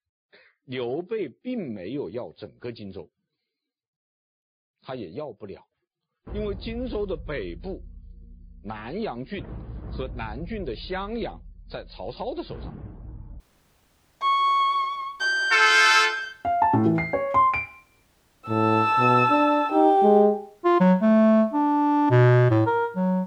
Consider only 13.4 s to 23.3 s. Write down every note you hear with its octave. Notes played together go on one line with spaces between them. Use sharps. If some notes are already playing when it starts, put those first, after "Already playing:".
C#6
G6
F4 A4
F5
A5
A2
E3
C7
C#5
C6
D7
A2 A5 E6
B2
D4
D#4 G4
G#3
F4
F#3
A3
D4
B2
A2
A#4
F#3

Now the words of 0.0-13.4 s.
刘备并没有要整个荆州，他也要不了，因为荆州的北部南阳郡和南郡的襄阳在曹操的手上，